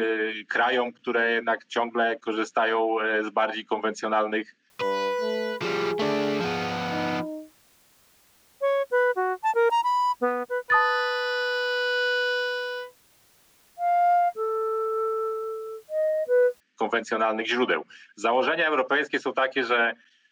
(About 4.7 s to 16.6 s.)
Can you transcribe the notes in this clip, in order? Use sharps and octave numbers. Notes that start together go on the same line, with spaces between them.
G2 B4
A3
F3 G3 G#4
A3 D4
F3 B3
D#4
C#5
B4
F#4
A5
A#4
A#5
B5
B3
B4
B4 A5 D#6 A6
F5
A4
D#5
B4